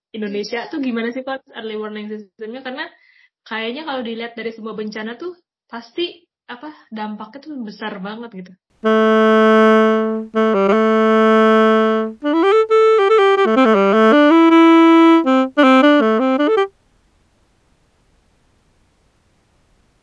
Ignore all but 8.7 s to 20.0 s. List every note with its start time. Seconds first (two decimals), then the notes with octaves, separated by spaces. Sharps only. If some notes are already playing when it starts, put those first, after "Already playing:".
8.85 A3
10.35 A3
10.54 G3
10.68 G3
10.73 A3
12.23 D4
12.33 E4
12.43 G4
12.52 A4
12.70 A4
12.99 G4
13.09 A4
13.19 G4
13.37 G4
13.46 A3
13.56 C4
13.65 A3
13.75 G3
13.93 A3
14.12 D4
14.30 E4
14.50 E4
15.25 C4
15.58 D4
15.64 C4
15.82 D4
16.01 A3
16.19 C4
16.39 D4
16.48 A4
16.57 G4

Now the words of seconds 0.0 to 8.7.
Indonesia tuh gimana sih Pak early warning systemnya? Karena kayaknya kalau dilihat dari semua bencana tuh pasti apa dampaknya tuh besar banget gitu.